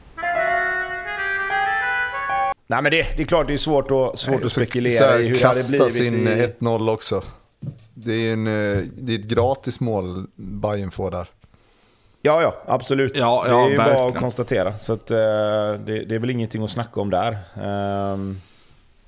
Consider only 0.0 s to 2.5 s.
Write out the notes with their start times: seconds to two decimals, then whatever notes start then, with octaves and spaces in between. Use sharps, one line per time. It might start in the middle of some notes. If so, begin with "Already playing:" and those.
0.18 E4
0.22 F4 F5
0.35 F#4 E5
0.47 F5
1.06 G#4
1.17 G4
1.38 G4
1.50 G#4 G5
1.66 A4
1.81 B4
2.13 C#5
2.29 G5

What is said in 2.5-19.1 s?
Nej men det, det är klart det är svårt att, svårt Nej, att spekulera här, i hur det hade blivit. Kasta in i... 1-0 också. Det är, en, eh, det är ett gratis mål Bayern får där. Ja, ja, absolut. Ja, ja, det är ju verkligen. bara att konstatera. Så att, uh, det, det, är väl ingenting att snacka om där. Um,